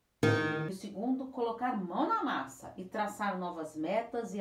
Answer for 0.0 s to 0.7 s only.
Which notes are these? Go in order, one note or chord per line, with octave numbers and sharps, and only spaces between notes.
D#3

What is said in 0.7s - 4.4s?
o segundo, colocar mão na massa e traçar novas metas e